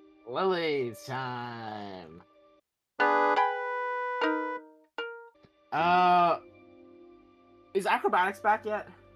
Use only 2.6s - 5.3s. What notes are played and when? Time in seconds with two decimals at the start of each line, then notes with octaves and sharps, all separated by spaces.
3.00 B3 D4 G#4 B4
3.36 G#4 B4 G5 B5
4.21 D#4 A#4
4.98 A#4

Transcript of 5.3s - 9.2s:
Uh, is acrobatics back yet?